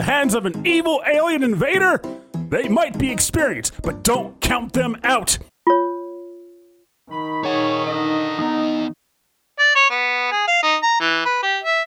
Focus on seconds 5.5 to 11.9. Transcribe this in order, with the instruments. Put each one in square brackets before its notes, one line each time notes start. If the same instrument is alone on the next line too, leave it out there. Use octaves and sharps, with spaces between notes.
[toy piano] F4 C#5
[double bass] D#3 [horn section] B5
[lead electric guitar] D#4 F#5 [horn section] G#4 C#5
[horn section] D3 D#5
[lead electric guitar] E2 B3 [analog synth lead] D#4
[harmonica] D5
C#5
B3
G#4
F5
D#4
A#5
E3
B4
G4
E5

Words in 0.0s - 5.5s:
hands of an evil alien invader? They might be experienced, but don't count them out.